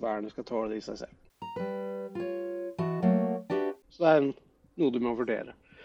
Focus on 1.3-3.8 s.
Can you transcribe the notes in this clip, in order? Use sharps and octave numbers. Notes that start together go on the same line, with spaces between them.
A#5
G3 B4
F4 C#5
E3 F#4 D#5 A5
F#3 A3 A#3 F#4
D4 F#4 G4 B4 E5